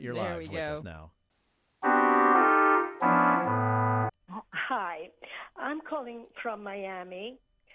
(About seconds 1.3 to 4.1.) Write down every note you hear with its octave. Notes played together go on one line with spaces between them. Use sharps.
B3 C4 D4 F#4 G4
D#4 F4 G4 A4
F3 B3 C#4 D4 E4
A2 B3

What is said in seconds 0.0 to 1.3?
You're Oh, live with go. us now.